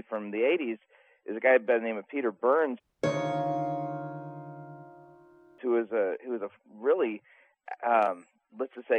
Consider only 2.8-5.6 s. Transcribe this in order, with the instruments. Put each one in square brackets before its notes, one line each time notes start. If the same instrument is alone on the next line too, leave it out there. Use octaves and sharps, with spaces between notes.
[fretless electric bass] D3 D#3 [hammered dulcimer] D#4 F4 F5 [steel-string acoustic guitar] C#5